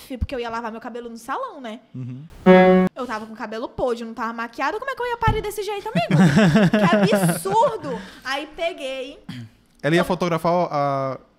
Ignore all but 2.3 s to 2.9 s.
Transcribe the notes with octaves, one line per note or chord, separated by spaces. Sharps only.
F#3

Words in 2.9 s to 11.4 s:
Eu tava com o cabelo podre, não tava maquiada, como é que eu ia parir desse jeito, amigo? que absurdo! Aí peguei. Ela ia fotografar a-